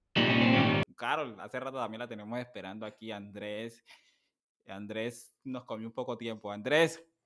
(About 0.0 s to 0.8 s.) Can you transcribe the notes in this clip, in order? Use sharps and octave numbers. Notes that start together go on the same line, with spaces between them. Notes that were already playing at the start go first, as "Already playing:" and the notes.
C2 A#2 G3 D#4
C#4
C4
G#2 D#3 G3 C#4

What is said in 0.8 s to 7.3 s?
Carol, hace rato también la tenemos esperando aquí. Andrés. Andrés nos comió un poco tiempo. Andrés,